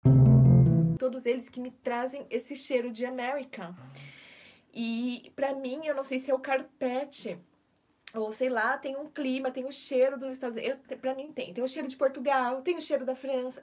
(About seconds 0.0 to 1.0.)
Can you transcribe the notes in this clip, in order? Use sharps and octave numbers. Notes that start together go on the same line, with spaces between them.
D2 C3 C4
A3
F3
E3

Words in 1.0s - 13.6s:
todos eles que me trazem esse cheiro de American. E pra mim, eu não sei se é o carpete, ou sei lá, tem um clima, tem o cheiro dos Estados Unidos. Eu, pra mim tem. Tem o cheiro de Portugal, tem o cheiro da França.